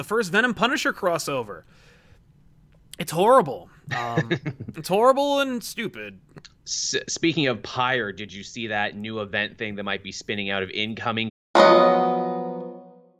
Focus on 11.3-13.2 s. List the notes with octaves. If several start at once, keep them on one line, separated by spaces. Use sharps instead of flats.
F3 F#3 B3 D#5